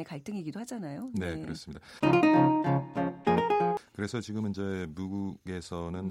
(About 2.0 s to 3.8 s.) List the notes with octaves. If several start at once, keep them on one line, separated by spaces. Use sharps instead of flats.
C#2 C#3 F3 D#4
F4
D#4
C#2 C#3 F3
C#2 C#3 F3
C#2 C#3 F3
F2 F3 A#3 G#4
A#4
G#4
F3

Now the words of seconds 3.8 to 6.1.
그래서 지금 이제 미국에서는